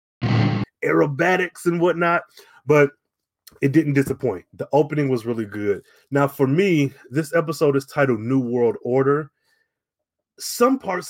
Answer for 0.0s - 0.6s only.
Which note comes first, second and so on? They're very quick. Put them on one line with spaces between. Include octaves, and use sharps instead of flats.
A#2 F3 G3 D3